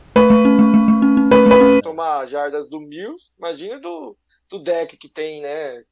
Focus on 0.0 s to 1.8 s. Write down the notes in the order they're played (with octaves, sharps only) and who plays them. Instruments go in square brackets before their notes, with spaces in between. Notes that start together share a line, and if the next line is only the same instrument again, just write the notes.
[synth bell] A3 [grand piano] B4
[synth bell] A3
C#4
A3
A3
A3
C#4
C#4
[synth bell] A3 [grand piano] B4
[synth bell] A3 [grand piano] B4
[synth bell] C#4